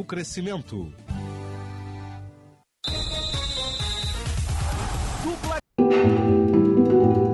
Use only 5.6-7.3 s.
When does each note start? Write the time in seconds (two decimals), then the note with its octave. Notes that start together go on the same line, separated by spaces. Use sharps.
5.78 B3 G4
6.03 A2
6.16 G4
6.28 A2
6.53 G3 E4
6.77 B3
6.90 F#4
7.00 A2 G4
7.10 F#4